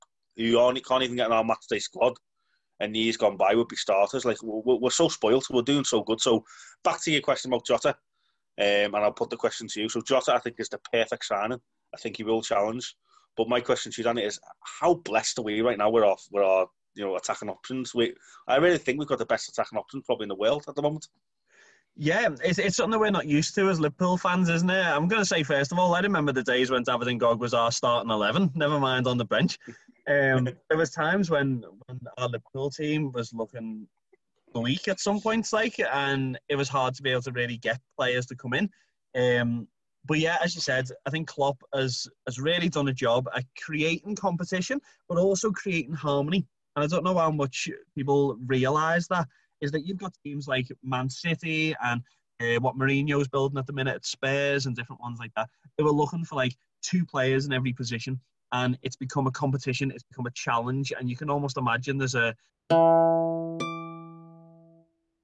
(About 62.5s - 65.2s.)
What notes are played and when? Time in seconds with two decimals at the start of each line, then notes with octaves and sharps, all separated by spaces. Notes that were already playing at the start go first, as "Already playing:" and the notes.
62.70 E3
63.60 D6